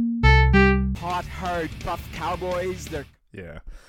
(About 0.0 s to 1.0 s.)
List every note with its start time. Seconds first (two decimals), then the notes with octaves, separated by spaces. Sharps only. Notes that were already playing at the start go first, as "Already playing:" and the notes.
Already playing: A#3
0.23 C2 A4
0.53 G3 G4